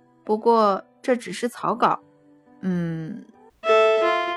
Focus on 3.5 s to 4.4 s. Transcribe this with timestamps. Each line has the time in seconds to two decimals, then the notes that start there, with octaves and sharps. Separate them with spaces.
3.64 A4 E5
4.03 F4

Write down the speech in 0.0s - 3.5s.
不过这只是草稿。嗯，